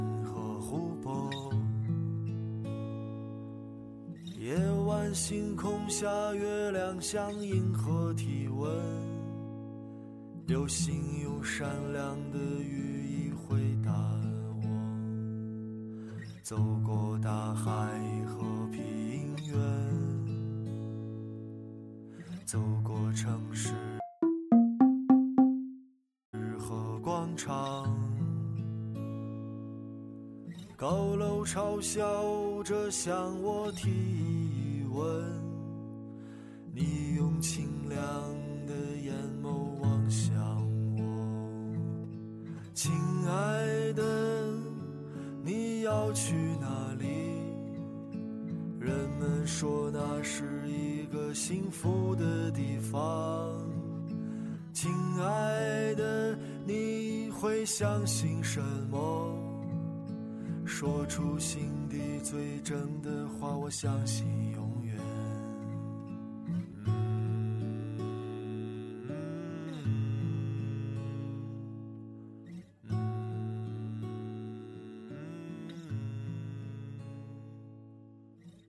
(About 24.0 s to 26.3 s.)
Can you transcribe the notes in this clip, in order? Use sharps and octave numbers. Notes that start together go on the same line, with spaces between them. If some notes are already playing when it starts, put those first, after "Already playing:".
Already playing: F5
E4
A#3
C4
C4
C4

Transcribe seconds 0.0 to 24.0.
和湖泊。夜晚星空下，月亮像银河体温。流星用闪亮的羽翼回答我。走过大海和平原。走过城市